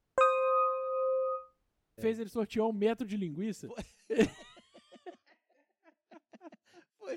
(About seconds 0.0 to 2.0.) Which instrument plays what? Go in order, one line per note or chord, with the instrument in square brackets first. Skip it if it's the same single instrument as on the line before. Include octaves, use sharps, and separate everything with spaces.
[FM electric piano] C5 D#6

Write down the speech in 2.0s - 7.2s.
fez ele sortear um metro de linguiça. Foi